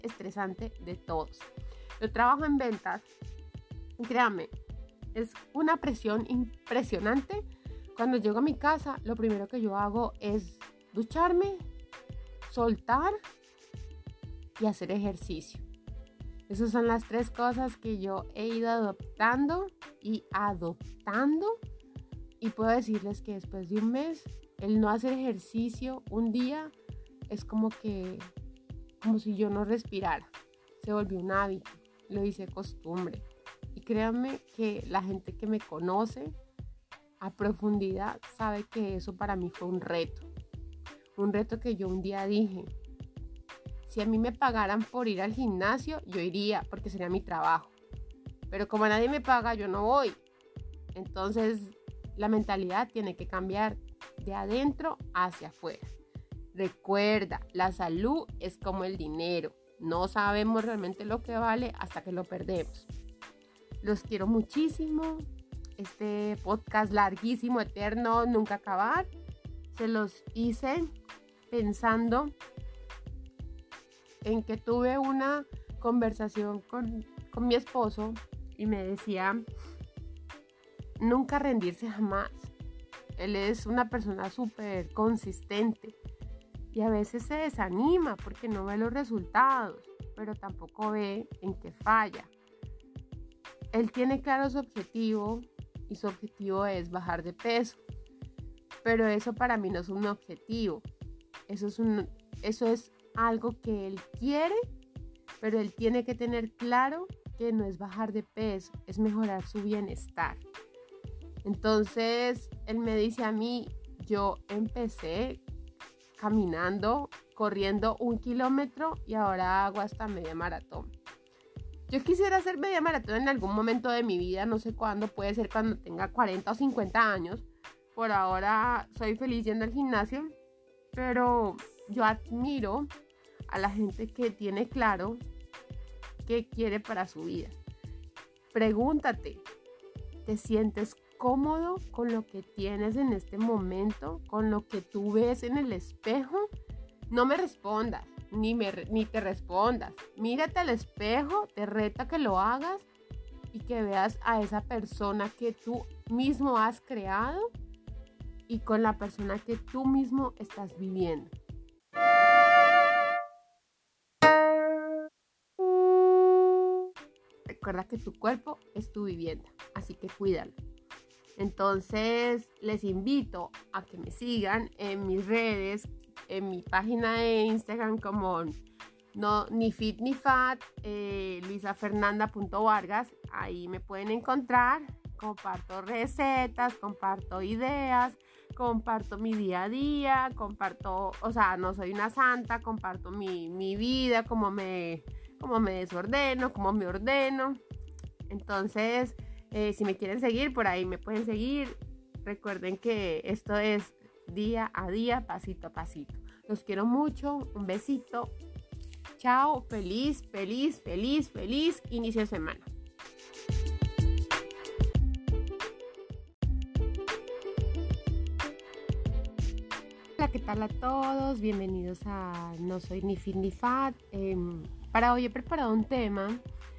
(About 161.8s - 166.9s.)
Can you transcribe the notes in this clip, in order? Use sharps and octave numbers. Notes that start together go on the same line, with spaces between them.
D5 F5
D#4
F#4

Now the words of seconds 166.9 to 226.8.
Recuerda que tu cuerpo es tu vivienda, así que cuídalo. Entonces les invito a que me sigan en mis redes, en mi página de Instagram como no, ni fit ni fat, eh, luisafernanda.vargas, ahí me pueden encontrar, comparto recetas, comparto ideas, comparto mi día a día, comparto, o sea, no soy una santa, comparto mi, vida, como me, como me desordeno, como me ordeno. Entonces, eh, si me quieren seguir, por ahí me pueden seguir. Recuerden que esto es día a día, pasito a pasito. Los quiero mucho, un besito. Chao, feliz, feliz, feliz, feliz inicio de semana. Hola, ¿qué tal a todos? Bienvenidos a No Soy Ni Fit ni Fat. Em, para hoy he preparado un tema